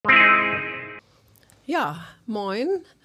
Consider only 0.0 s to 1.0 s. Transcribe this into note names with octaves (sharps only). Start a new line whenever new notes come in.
G#3 C4 D#4 E4 G#4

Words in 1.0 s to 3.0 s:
Ja, moin,